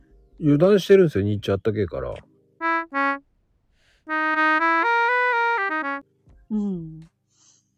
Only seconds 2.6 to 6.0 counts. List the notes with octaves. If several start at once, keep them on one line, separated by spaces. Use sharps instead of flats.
E4
C#4
D#4
D#4
E4
A#4
B4
A#4
G4
D#4
C#4